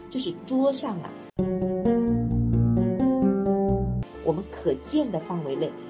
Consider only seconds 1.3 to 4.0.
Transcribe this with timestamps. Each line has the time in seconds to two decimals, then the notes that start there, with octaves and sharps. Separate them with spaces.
1.39 F#3
1.62 F#3
1.85 A#3
2.08 A#1
2.31 A#1
2.53 A#2
2.77 F#3
3.00 C4
3.22 G3
3.46 G3
3.68 B1